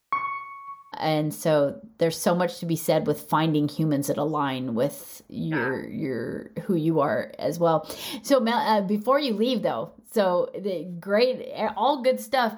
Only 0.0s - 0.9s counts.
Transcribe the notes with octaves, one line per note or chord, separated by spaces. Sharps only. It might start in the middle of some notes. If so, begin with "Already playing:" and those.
C#6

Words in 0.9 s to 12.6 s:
and so there's so much to be said with finding humans that align with your, your, who you are as well. So, Mel, uh, before you leave though, so the great, all good stuff.